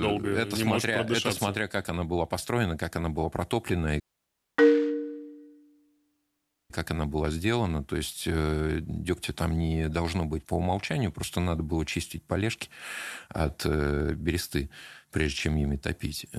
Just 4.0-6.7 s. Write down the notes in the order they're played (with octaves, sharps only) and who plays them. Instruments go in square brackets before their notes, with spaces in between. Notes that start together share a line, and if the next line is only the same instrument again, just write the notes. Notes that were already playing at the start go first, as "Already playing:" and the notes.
[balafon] D4 A#4